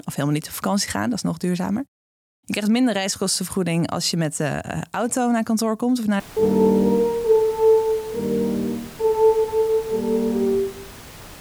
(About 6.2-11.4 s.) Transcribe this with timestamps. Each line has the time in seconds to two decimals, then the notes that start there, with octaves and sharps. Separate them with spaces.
6.37 G2 D#3 G3 A#3 A4
6.81 A#4
7.25 A4
8.12 G2 D#3 G3 A#3 A#4
9.00 A4
9.44 A4
9.88 A#2 G3 A#3 A4
10.32 G4